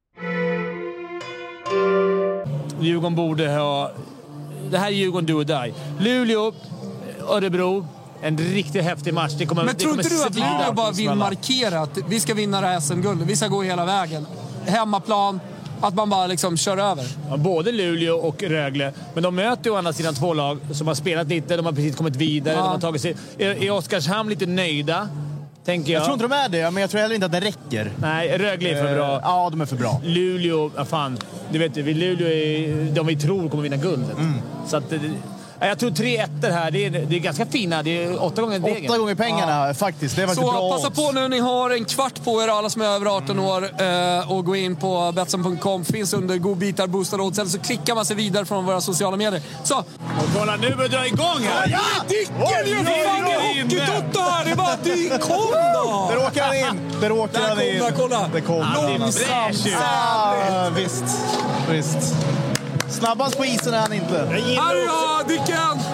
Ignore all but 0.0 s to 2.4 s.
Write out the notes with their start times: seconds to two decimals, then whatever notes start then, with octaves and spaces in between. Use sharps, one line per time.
0.16 F3 A4 B4
0.69 F4
1.21 B4
1.66 F#3 G3 F4 B4 D5